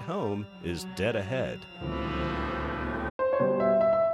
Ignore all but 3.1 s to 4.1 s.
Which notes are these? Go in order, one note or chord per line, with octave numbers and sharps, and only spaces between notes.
C5
C#5
B2 G3 B3 C5
E5
E5
E5